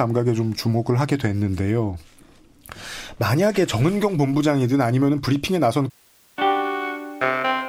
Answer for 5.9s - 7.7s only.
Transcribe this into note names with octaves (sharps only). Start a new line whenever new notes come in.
D4 F#4 G4
C3
C4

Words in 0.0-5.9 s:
감각에 좀 주목을 하게 됐는데요. 만약에 정은경 본부장이든 아니면 브리핑에 나선